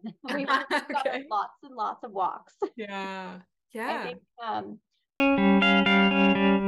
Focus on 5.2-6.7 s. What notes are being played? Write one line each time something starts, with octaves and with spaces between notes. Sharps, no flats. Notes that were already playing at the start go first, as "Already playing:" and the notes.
Already playing: C#4
G3
C#4 F5
G3 F5
C#4
G3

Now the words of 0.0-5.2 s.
we okay. lots and lots of walks. Yeah. Yeah. I think um